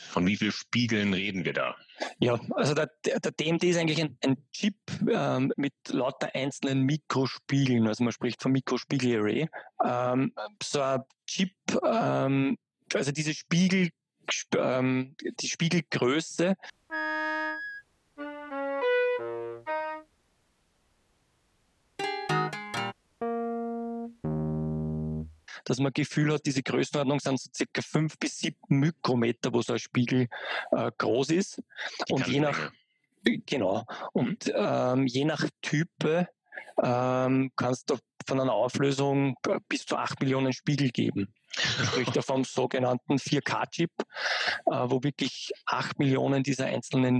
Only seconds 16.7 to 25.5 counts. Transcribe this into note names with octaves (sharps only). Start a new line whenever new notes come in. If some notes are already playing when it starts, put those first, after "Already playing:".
D#4 G#6
D4
C#4
B4
A#2
D#4
G4 G#4
D#3 G#3 F#4
G#3
A#2 G3
A#3
D#2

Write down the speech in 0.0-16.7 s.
Von wie vielen Spiegeln reden wir da? Ja, also der, der DMD ist eigentlich ein, ein Chip ähm, mit lauter einzelnen Mikrospiegeln. Also man spricht von Mikrospiegelarray. Ähm, so ein Chip, ähm, also diese Spiegel ähm, die Spiegelgröße,